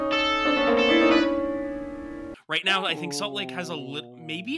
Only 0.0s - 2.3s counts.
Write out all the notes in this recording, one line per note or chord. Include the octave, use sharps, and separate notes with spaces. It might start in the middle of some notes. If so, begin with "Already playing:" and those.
Already playing: C#4 D#4
A4
C4 D4
B3 C#4
A#3 C4
A4
D4 E4
C#4 D#4
D4 E4 B4
C#4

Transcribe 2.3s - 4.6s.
right now, I think Salt Lake has a little, maybe